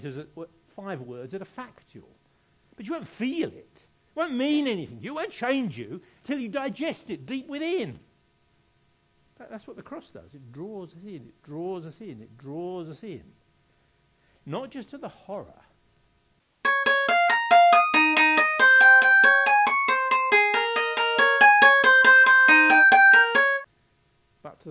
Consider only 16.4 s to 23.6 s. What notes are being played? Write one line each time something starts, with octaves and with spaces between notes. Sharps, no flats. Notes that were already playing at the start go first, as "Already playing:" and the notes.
C#5
C#5
F5
A#5
F5
D#6
D#4
D#4
D#5
C5
G5
G5
C#5
G#5
C#6
C5
C5
G#4
A#4
D#5
A#4
C#5
G#5
C#5
C5
C5
C5
D#4
G5
G5
A#4
C#5